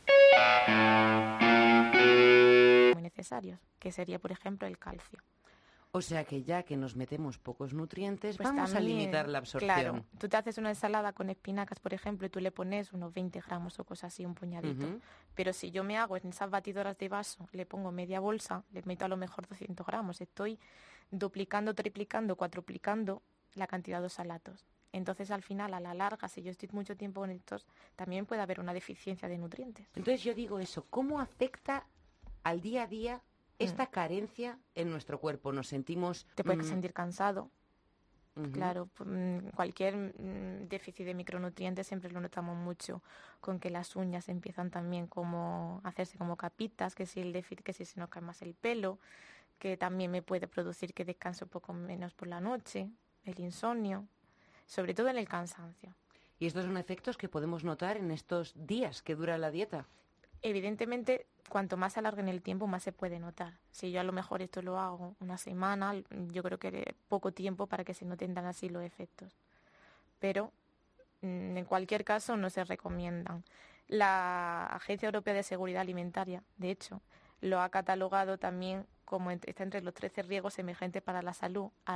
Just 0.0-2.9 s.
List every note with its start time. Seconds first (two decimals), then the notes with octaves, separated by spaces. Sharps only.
0.09 C#5
0.32 D#5 F#5
0.68 A2
1.41 A#3 F4
1.94 B3 F#4